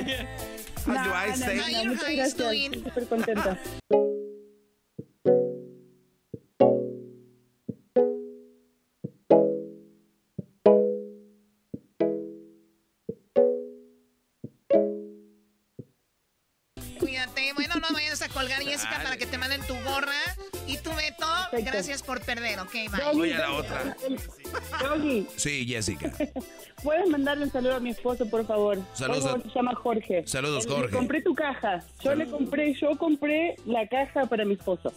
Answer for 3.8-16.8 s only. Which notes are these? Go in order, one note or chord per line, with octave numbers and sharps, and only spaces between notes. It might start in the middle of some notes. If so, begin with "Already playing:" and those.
G#3 C#4 G#4
C#3 F#3 B3
B2 G#3 C#4 F#4 C#5
B3 G#4 B4
E3 G#3 C#4 E4 G#4
G#3 E4 B4
E3 G#3 E4 G#4 B4
B3 G#4 C#5
G#3 E4 C#5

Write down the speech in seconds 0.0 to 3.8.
you I say? How your eyes doing? Súper contenta.